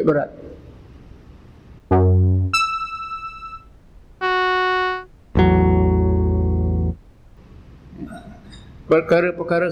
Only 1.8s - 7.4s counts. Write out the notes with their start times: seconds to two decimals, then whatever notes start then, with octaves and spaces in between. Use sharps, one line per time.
1.91 F#2
2.53 E6
4.22 F#4
5.35 A1 E2 F#3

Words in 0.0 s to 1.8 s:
berat.